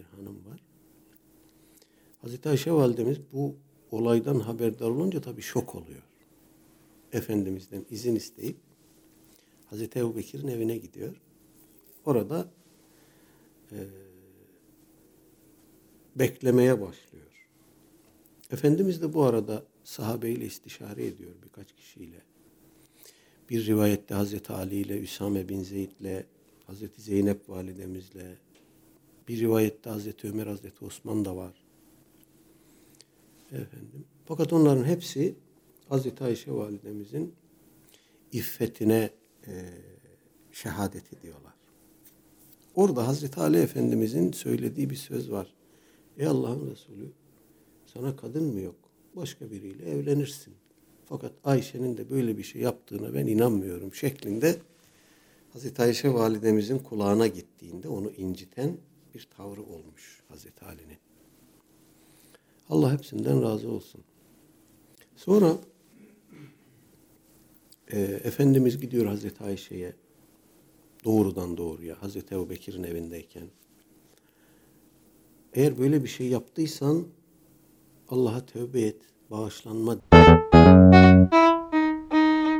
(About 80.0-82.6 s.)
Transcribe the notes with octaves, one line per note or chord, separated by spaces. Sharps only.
E2 A4
E2
E2 G#4
F#2
F#4
E4
D#4
D#4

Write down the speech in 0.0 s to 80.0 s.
hanım var. Hazreti Ayşe validemiz bu olaydan haberdar olunca tabii şok oluyor. Efendimiz'den izin isteyip Hazreti Ebu Bekir'in evine gidiyor. Orada e, beklemeye başlıyor. Efendimiz de bu arada sahabeyle istişare ediyor birkaç kişiyle. Bir rivayette Hazreti Ali ile Üsame bin Zeyd ile Hazreti Zeynep validemizle bir rivayette Hazreti Ömer Hazreti Osman da var. Efendim. Fakat onların hepsi Hazreti Ayşe validemizin iffetine e, şehadet ediyorlar. Orada Hazreti Ali Efendimizin söylediği bir söz var. Ey Allah'ın Resulü sana kadın mı yok? Başka biriyle evlenirsin. Fakat Ayşe'nin de böyle bir şey yaptığına ben inanmıyorum şeklinde Hazreti Ayşe validemizin kulağına gittiğinde onu inciten bir tavrı olmuş Hazreti Ali'nin. Allah hepsinden razı olsun. Sonra e, Efendimiz gidiyor Hazreti Ayşe'ye doğrudan doğruya Hazreti Ebu Bekir'in evindeyken eğer böyle bir şey yaptıysan Allah'a tövbe et, bağışlanma